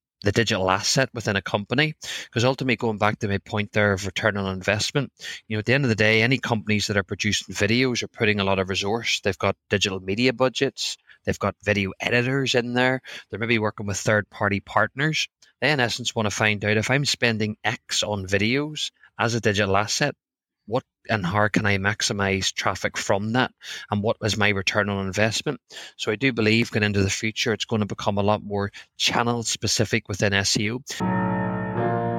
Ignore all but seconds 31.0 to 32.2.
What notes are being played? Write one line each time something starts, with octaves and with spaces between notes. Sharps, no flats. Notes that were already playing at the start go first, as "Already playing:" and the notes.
Already playing: B1 A2 F#3 A3 C#4
A#2 F3 A#3 D4 F4